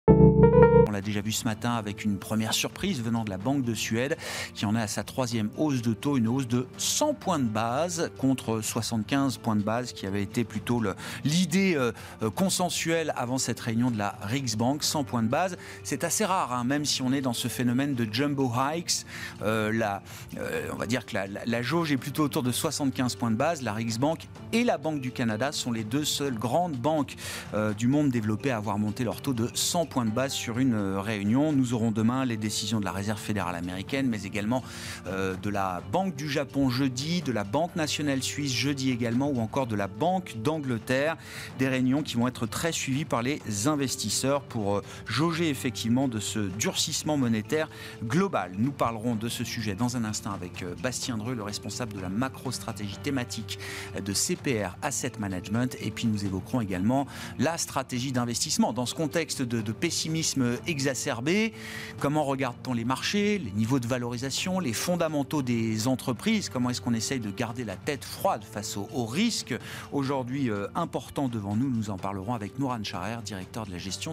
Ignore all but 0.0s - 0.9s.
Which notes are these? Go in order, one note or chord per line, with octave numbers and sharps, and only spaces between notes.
C#2 C#3 E3 G3 A4
A#4
B4
A#4